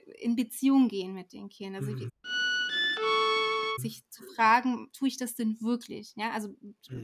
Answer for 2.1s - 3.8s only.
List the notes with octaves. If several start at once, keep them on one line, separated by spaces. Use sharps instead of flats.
F#6
A6
A4 C#6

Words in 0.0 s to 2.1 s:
in Beziehung gehen mit den Kindern, also mhm.